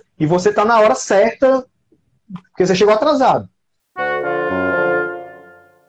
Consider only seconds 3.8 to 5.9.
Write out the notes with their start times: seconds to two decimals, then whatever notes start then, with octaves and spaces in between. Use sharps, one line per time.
3.97 D2 F#4
4.22 D3 F3 F4
4.48 F#2
4.73 D3 F3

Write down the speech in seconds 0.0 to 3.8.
E você está na hora certa, porque você chegou atrasado.